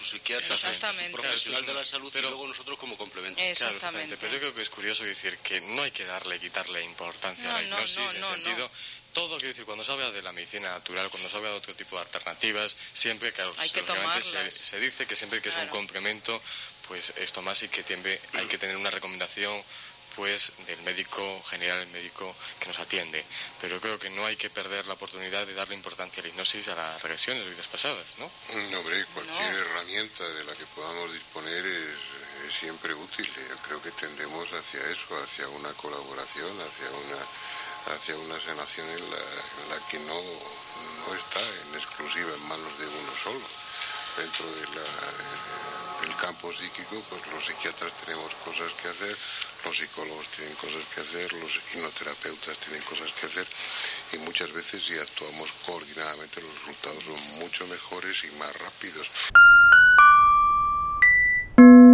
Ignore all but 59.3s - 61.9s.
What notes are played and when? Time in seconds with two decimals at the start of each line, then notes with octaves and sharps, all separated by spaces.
59.35 F6
59.72 F#6
59.98 D6
61.02 B6
61.58 B3